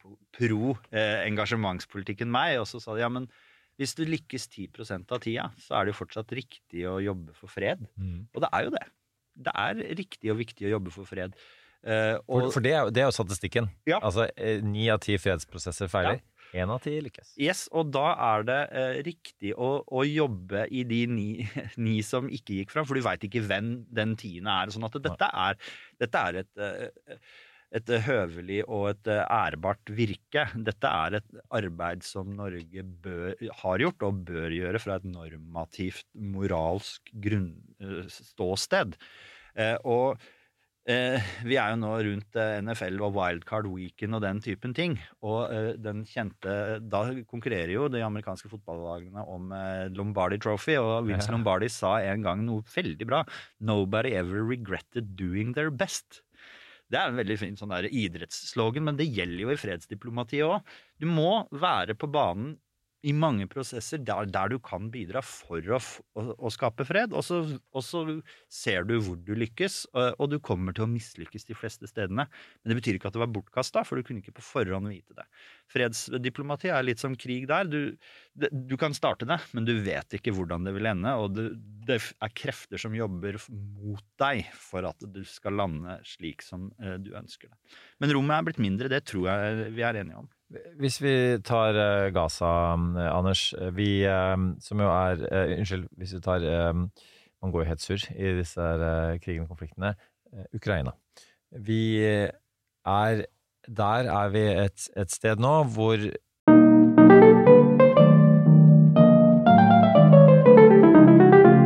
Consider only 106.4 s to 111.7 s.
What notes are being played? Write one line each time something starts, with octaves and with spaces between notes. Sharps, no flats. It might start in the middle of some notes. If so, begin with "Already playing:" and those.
B2 G3 A#3 D#4
B2 F#3 A#3 D#4
G4
A4
D3 G3 A#3 B4
C5
D#3 F#3 A3 D5
D#3 F#3 A3
D3 F3 A#3 D#5
A2 F#3 A3 F5
G5
F5
E5
D#3 G#3 D5
C#5
C5
D3 F#3 A3 B4
A4
G4
E4
C#3 F3 G#3 D#4
E4
F#4
G4
C#3 F3 A3 F4